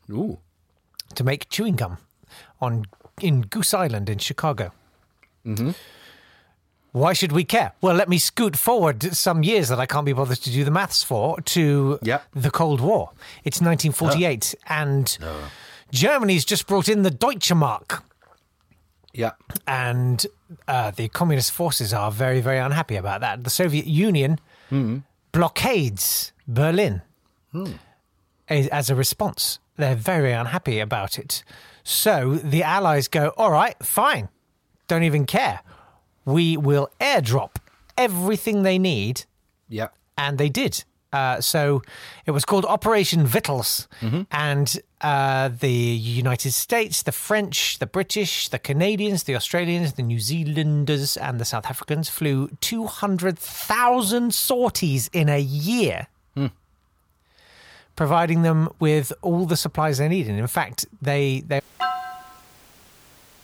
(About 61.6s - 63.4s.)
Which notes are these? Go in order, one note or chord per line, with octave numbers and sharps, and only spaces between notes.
F#5 C6 E6 G6